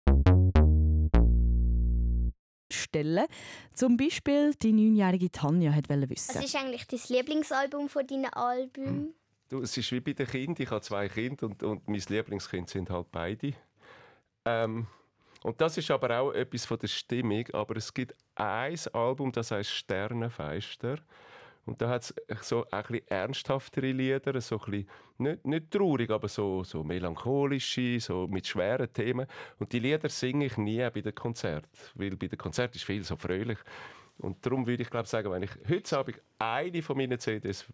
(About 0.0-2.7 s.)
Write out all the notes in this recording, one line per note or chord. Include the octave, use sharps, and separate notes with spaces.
C#2
F#2
D#2
A#1